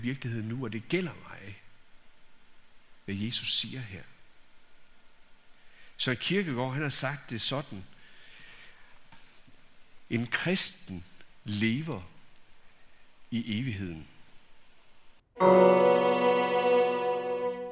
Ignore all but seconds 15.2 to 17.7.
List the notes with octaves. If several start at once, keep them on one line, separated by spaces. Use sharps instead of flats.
A#2 C#3 F#3 B3